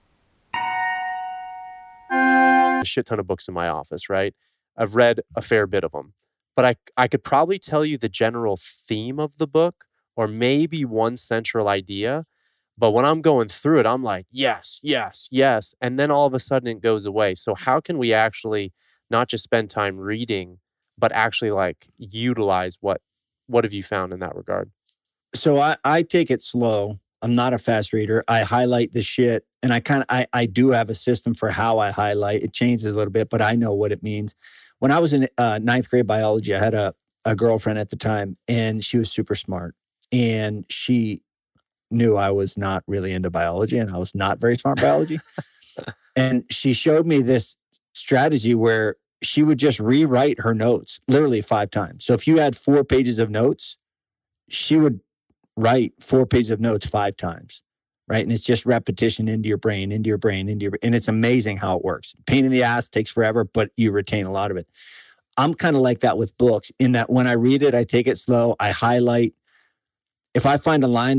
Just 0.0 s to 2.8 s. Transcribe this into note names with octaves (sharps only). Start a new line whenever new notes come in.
F#5 A#5
C4 F4 G5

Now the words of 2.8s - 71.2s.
a shit ton of books in my office, right? I've read a fair bit of them, but I, I could probably tell you the general theme of the book or maybe one central idea but when I'm going through it, I'm like, yes, yes, yes. And then all of a sudden it goes away. So, how can we actually not just spend time reading, but actually like utilize what what have you found in that regard? So I, I take it slow. I'm not a fast reader. I highlight the shit and I kind of I, I do have a system for how I highlight. It changes a little bit, but I know what it means. When I was in uh, ninth grade biology, I had a, a girlfriend at the time and she was super smart. And she knew I was not really into biology and I was not very smart biology. and she showed me this strategy where she would just rewrite her notes literally five times. So if you had four pages of notes, she would write four pages of notes five times. Right. And it's just repetition into your brain, into your brain, into your and it's amazing how it works. Pain in the ass takes forever, but you retain a lot of it. I'm kind of like that with books in that when I read it, I take it slow, I highlight, if I find a line